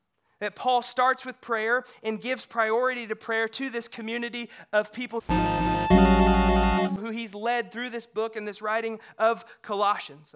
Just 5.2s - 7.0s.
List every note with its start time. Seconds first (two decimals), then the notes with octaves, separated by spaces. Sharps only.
5.29 G#1 F3 D#4 A5
5.90 A1 F#3 G3 C#4 F#4 D#5 F5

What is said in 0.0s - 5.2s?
that Paul starts with prayer and gives priority to prayer to this community of people